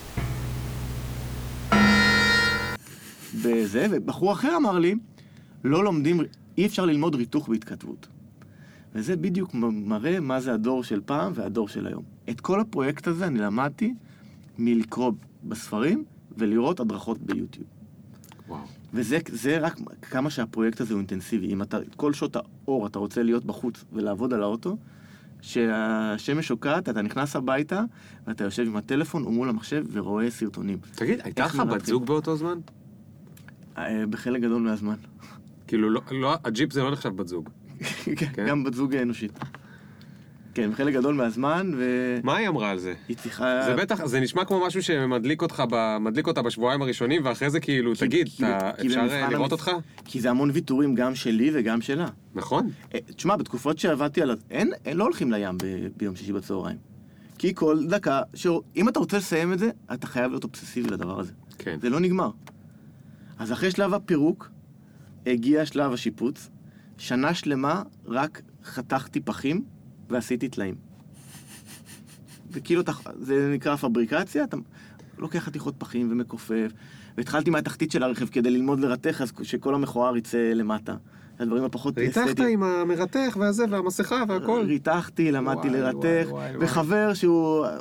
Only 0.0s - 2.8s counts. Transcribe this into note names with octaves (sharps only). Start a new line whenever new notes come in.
B1 A2 C#3
F1 G#3 A#4